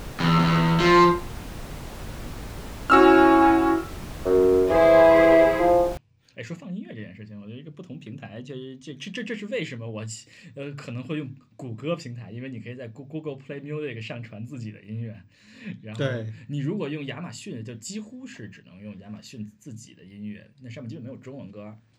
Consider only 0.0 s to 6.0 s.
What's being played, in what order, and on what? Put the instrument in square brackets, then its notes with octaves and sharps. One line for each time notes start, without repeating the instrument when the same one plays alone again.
[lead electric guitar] E2
E2
F3
[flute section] C#4 G#5 [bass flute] E4 [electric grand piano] F#4 E6 F6
[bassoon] F#2
[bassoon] E3 [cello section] E4 G#4 C5
[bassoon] F3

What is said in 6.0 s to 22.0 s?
哎，说放音乐这件事情，我觉得一个不同平台，就是这这这这是为什么我 呃可能会用谷歌平台，因为你可以在 Google Play Music 上传自己的音乐，然后你如果用亚马逊，就几乎是只能用亚马逊自己的音乐，那上面基本没有中文歌。